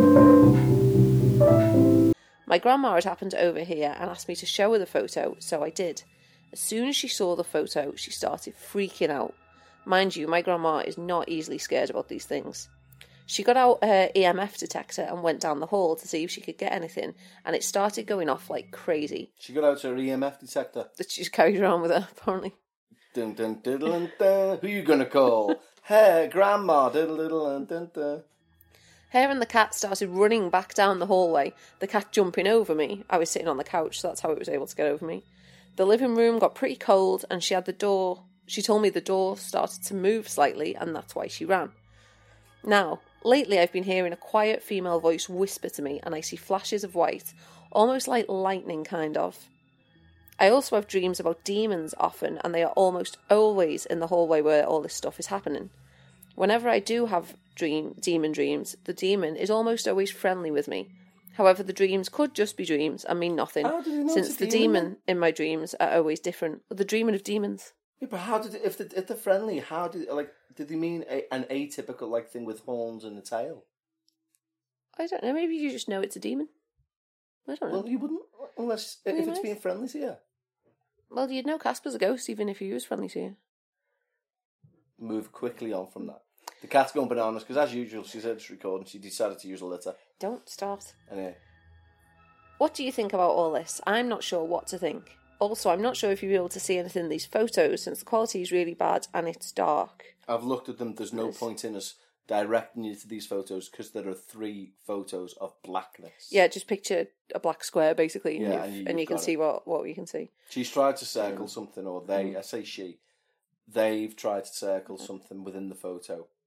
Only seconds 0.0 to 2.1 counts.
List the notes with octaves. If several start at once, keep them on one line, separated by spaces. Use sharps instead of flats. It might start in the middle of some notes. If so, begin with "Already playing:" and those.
Already playing: G2 D3 A3 B4 C5
D3 A3 C5
B4
C2
B2 G3
C2
B2 G3
D5
A2 E5
E3 G3 C4 E4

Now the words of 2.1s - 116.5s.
My grandma had happened over here and asked me to show her the photo, so I did. As soon as she saw the photo, she started freaking out. Mind you, my grandma is not easily scared about these things. She got out her EMF detector and went down the hall to see if she could get anything, and it started going off like crazy. She got out her EMF detector. That she's carried around with her, apparently. Dun dun diddle dun dun. Who you gonna call? hey, grandma. Diddle diddle dun dun dun. Her and the cat started running back down the hallway, the cat jumping over me. I was sitting on the couch, so that's how it was able to get over me. The living room got pretty cold, and she had the door. She told me the door started to move slightly, and that's why she ran. Now, lately I've been hearing a quiet female voice whisper to me, and I see flashes of white, almost like lightning, kind of. I also have dreams about demons often, and they are almost always in the hallway where all this stuff is happening. Whenever I do have dream demon dreams, the demon is almost always friendly with me. However, the dreams could just be dreams and mean nothing, How did he know since the demon, demon in my dreams are always different. The demon of demons. Yeah, but how did if, the, if they're friendly? How did like did they mean a, an atypical like thing with horns and a tail? I don't know. Maybe you just know it's a demon. I don't know. Well, you wouldn't unless if it's being friendly to you. Well, you'd know Casper's a ghost even if he was friendly to you. Move quickly on from that. The cat's going bananas because, as usual, she's at this recording. She decided to use a litter. Don't start. Anyway, What do you think about all this? I'm not sure what to think. Also, I'm not sure if you'll be able to see anything in these photos since the quality is really bad and it's dark. I've looked at them. There's no Yes. point in us directing you to these photos because there are three photos of blackness. Yeah, just picture a black square basically, and, Yeah, you've- and you- and you can got see what what you can see. She's tried to circle Mm. something, or they, I say she, they've tried to circle something within the photo.